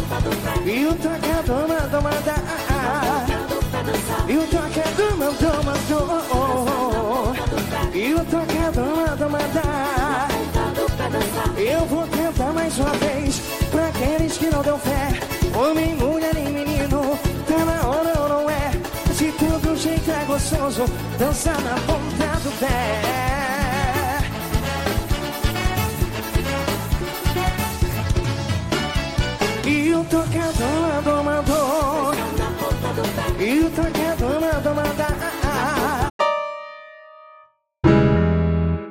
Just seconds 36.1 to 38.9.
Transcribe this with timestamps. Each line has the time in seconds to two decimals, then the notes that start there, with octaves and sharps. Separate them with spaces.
36.19 D5 D#5 A#5
37.84 E1 C#3 E3 G3 G#3
38.15 E2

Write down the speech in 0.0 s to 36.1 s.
E o tocador mandou, mandar. E o tocador mandou, mandou. E o tocador mandou, mandar. Eu vou tentar mais uma vez. Pra aqueles que não deu fé. Homem, mulher e menino. Tá na hora ou não é? De todo jeito é gostoso. Dançar na ponta do pé. E o tocador mandou, mandou. E o tocador mandou, mandar.